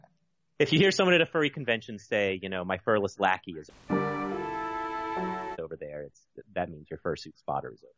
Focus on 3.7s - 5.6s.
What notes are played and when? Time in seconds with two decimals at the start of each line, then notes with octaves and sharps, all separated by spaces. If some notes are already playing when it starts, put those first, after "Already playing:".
3.90 D3 G3 A#4 D5
4.31 E4 F4 A4
5.16 F#3